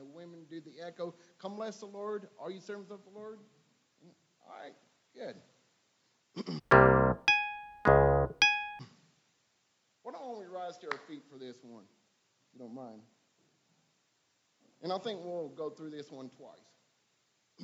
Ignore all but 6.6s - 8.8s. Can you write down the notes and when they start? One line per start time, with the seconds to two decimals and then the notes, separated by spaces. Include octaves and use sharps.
6.71 C2 C3 G3 A#3
7.28 G#5
7.85 C#2 C#3 G#3
8.42 G#5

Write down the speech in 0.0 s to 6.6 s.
women do the echo. Come bless the Lord. Are you servants of the Lord? All right, good.